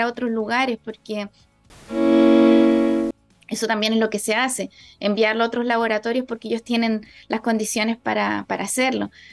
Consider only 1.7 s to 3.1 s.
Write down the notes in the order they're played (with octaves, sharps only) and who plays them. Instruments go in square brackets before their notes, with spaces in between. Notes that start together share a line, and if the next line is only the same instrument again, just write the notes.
[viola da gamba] A#3 C#4 E4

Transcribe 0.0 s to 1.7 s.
a otros lugares, porque